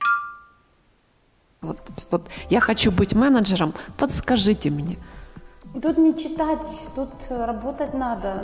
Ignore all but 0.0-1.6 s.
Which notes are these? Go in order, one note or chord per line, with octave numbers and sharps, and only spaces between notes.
D6 F6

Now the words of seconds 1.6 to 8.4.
Вот, вот я хочу быть менеджером, подскажите мне. Тут не читать, тут э, работать надо.